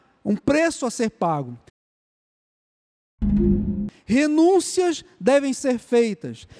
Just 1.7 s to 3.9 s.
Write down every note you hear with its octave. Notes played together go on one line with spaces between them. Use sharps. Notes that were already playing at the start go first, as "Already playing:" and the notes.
A3
G#3
F4
G#3
F3